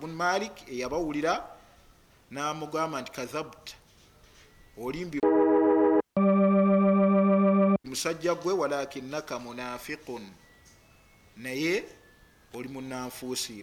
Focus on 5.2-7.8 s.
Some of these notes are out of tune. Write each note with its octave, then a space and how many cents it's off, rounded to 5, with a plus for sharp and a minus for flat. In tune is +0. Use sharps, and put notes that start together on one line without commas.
D#4 +25 G#4 -20 B4 -35
G3 +0 D5 +0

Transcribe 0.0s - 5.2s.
bun malik eyabawulira namugamba nti kadhabta olimbi